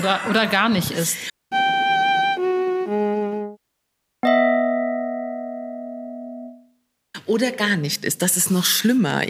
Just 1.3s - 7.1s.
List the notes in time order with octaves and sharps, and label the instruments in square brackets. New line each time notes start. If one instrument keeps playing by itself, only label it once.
[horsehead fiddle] G5
F#4
G#3
[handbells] B3 D#5 E5